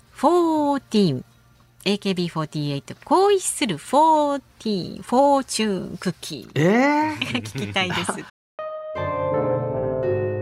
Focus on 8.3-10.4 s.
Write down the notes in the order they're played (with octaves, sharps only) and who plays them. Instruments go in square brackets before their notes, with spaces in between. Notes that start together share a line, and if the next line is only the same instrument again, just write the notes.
[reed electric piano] D#5
[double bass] F#2 D3 [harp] C5 D5 A5
[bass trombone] G#2 [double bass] B2 A3 [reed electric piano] D3 A4
[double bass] A1 [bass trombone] C3
[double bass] G#2 [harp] F#4